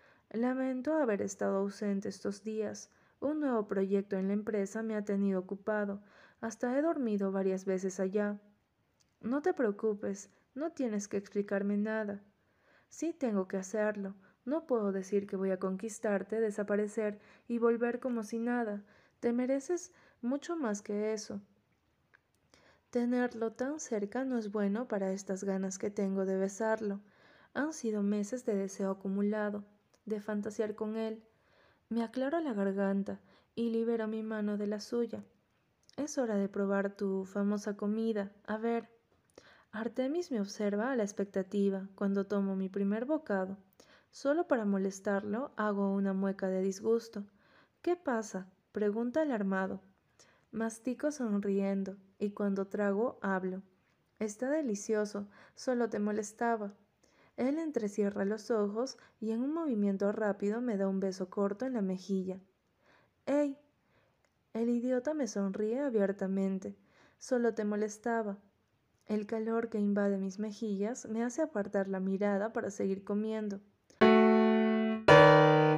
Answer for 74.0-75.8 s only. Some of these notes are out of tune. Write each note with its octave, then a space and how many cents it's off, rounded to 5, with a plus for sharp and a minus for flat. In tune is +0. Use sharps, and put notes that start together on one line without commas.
A3 +0 F#4 +5
D#3 -20 B4 +0 D5 -35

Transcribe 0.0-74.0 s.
Lamento haber estado ausente estos días. Un nuevo proyecto en la empresa me ha tenido ocupado. Hasta he dormido varias veces allá. No te preocupes, no tienes que explicarme nada. Sí tengo que hacerlo. No puedo decir que voy a conquistarte, desaparecer y volver como si nada. Te mereces mucho más que eso. Tenerlo tan cerca no es bueno para estas ganas que tengo de besarlo. Han sido meses de deseo acumulado, de fantasear con él. Me aclaro la garganta y libero mi mano de la suya. es hora de probar tu famosa comida. A ver. Artemis me observa a la expectativa cuando tomo mi primer bocado. Solo para molestarlo hago una mueca de disgusto. ¿Qué pasa? Pregunta alarmado. Mastico sonriendo y cuando trago hablo. Está delicioso, solo te molestaba. Él entrecierra los ojos y en un movimiento rápido me da un beso corto en la mejilla. ¡Ey! El idiota me sonríe abiertamente. Solo te molestaba. El calor que invade mis mejillas me hace apartar la mirada para seguir comiendo.